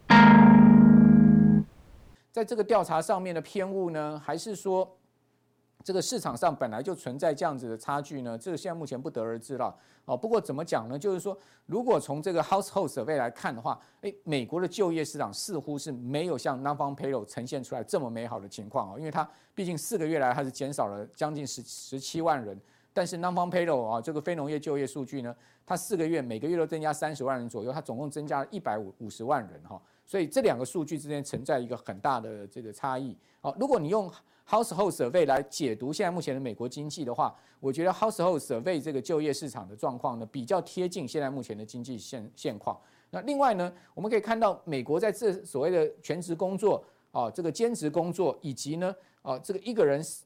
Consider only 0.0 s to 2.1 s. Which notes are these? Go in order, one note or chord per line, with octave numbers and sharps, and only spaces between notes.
D#2 G#3 A#3 A#5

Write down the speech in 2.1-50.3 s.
在这个调查上面的偏误呢，还是说？这个市场上本来就存在这样子的差距呢，这个现在目前不得而知了。哦，不过怎么讲呢？就是说，如果从这个 household survey 来看的话，诶，美国的就业市场似乎是没有像 non-farm payroll 呈现出来这么美好的情况哦，因为它毕竟四个月来它是减少了将近十十七万人。但是 non-farm payroll 啊，这个非农业就业数据呢，它四个月每个月都增加三十万人左右，它总共增加了一百五五十万人哈，所以这两个数据之间存在一个很大的这个差异。好，如果你用 household survey 来解读现在目前的美国经济的话，我觉得 household survey 这个就业市场的状况呢，比较贴近现在目前的经济现现况。那另外呢，我们可以看到美国在这所谓的全职工作啊，这个兼职工作以及呢啊，这个一个人。